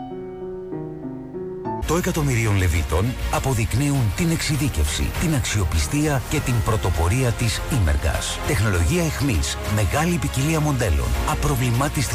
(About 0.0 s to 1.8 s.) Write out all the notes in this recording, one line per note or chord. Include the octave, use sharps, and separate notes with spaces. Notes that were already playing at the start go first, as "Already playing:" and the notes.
Already playing: C3 F#5
F#3
F#3
D#3
C3
F#3
A2 A5